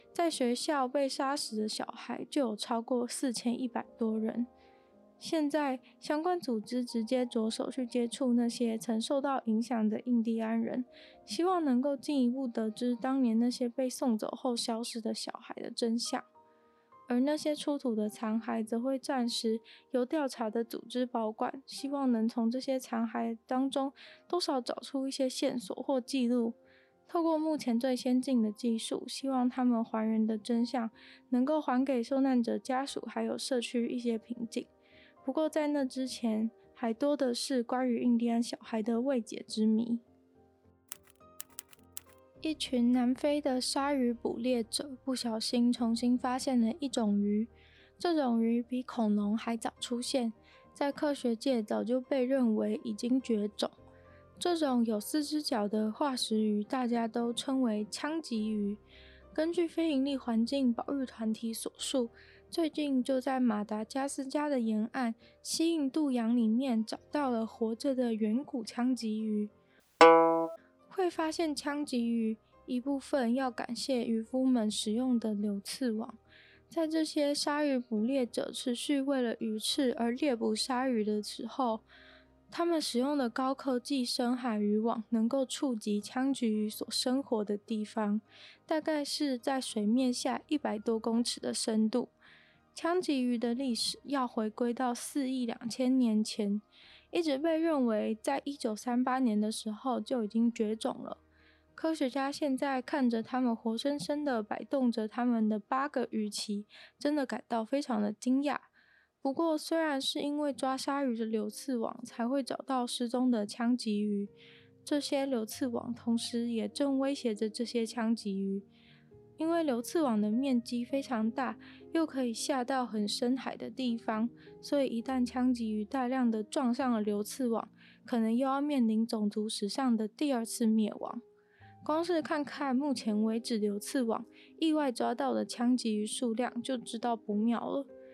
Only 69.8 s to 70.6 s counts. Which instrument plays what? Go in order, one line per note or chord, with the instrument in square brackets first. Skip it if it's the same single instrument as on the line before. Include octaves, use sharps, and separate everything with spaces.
[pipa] E3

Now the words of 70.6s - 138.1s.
会发现枪击鱼，一部分要感谢渔夫们使用的柳刺网。在这些鲨鱼捕猎者持续为了鱼翅而猎捕鲨鱼的时候，他们使用的高科技深海渔网能够触及枪击鱼所生活的地方，大概是在水面下一百多公尺的深度。枪击鱼的历史要回归到四亿两千年前，一直被认为在一九三八年的时候就已经绝种了。科学家现在看着它们活生生的摆动着它们的八个鱼鳍，真的感到非常的惊讶。不过，虽然是因为抓鲨鱼的流刺网才会找到失踪的枪击鱼，这些流刺网同时也正威胁着这些枪击鱼。因为流刺网的面积非常大，又可以下到很深海的地方，所以一旦枪击鱼大量的撞上了流刺网，可能又要面临种族史上的第二次灭亡。光是看看目前为止流刺网意外抓到的枪击鱼数量，就知道不妙了。